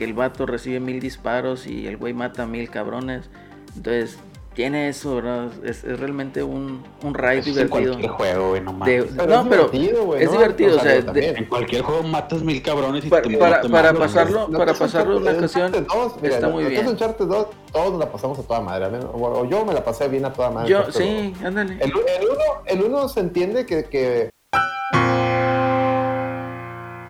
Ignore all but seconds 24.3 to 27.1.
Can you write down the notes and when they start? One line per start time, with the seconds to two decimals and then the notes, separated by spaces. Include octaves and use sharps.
24.53 G5 E6 F#6
24.93 F2 A#2 C4 C#6